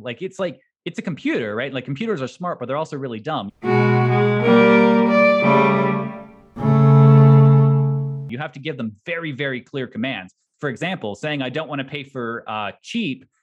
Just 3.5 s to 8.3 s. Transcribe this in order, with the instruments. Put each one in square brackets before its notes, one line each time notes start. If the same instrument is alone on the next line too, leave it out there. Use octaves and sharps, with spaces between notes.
[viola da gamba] B2 G#3 F#4
G#3
G3 A#3 A#4
D5
C#3 G3 A3
[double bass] C#3 A3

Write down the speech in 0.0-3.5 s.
Like it's like it's a computer, right? Like computers are smart, but they're also really dumb.